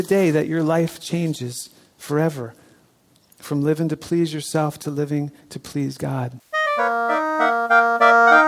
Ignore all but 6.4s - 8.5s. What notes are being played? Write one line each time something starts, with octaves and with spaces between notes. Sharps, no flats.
D#5
D5
A#3 B4 C#5
D#4 D5 E5
A#3 E5 F#5
A#3 F5 G5
A#3 D5 E5
F#5
D#4 F5 G5